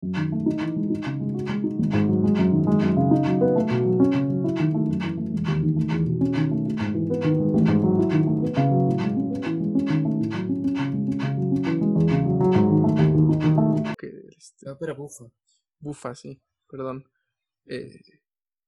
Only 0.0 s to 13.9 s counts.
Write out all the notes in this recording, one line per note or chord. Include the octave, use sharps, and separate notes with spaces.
F#2
D#3
A3
D#4
E3
G#3
D#4
C#3
G#3
F#4
G#3
D#4
G#1
G#2
F#3
G#3
F#2
D#3
G#3
F#2
C#3
D#4
F#3
B3
A3
B2
F#3
C#4
C#3
F#3
E4
D#3
A3
F#2
E3
A3
E1
D#2
D#3
A3
E2
B2
C#4
D#3
A3
A3
G#2
E3
B3
D#3
G#3
A1
G#2
F#3
E4
D#3
A3
B3
C#3
F#3
A2
G#3
C#4
B3
E3
G#3
C#4
D#3
A3
A2
F#3
C#4
C#4
C#3
G#3
C#4
C#3
F#3
C#4
E3
G#3
E2
C#3
F#3
F#3
G#2
D#3
A3
D#2
D#3
D#4
D#3
A3
A3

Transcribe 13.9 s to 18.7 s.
Que este, La ópera bufa. bufa, sí, perdón. Eh,